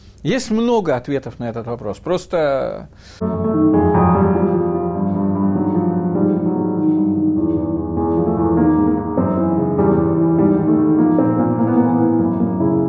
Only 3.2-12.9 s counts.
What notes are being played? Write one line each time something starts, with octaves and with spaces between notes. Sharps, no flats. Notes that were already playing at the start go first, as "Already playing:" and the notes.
Already playing: F#2 A3
F#2
A3
D#3
F2 G#3
F2 F#3
F2 G3
F3 G3
F3
F3
G2
G2
G2
G#2 F#3
F3
F3
G#2 G3
G#2
F#3
G#2
D#3
G2
D#3
E2
E2
E2
E2 G#3
F3
A3
E2
D#3 A#3
G#2
A#3
G#2
F#2 C4
E3
C#3
E2 G3
E2
E3
G#2 G3
D#3
A3
D#3
F3 A#3
A#2 C4
A#2 A#3
A2 A#3
B3
E3 A#3
B3
A2
F#2 A#3
F#2 A#3
C#3 E4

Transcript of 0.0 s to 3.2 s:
Есть много ответов на этот вопрос. Просто